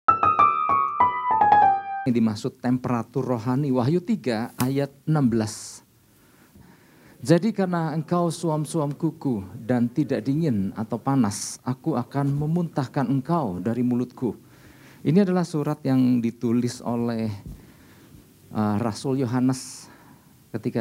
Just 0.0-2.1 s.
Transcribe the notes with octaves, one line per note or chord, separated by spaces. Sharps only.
E6
D#6
D6
C#6
B5
A5
G#5
G#5
G5